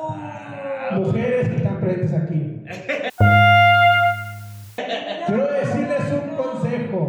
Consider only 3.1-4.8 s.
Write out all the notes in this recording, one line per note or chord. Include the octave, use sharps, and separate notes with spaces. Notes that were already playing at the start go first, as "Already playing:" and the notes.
G#2 F5